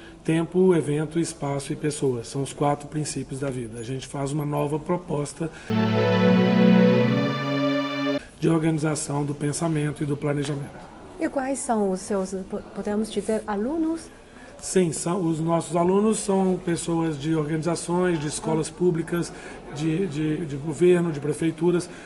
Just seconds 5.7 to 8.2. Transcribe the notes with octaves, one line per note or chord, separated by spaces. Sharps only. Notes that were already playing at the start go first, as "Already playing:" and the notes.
Already playing: A2 F#3 A3 A4
B4
B2 F#3 A3
C#3 D5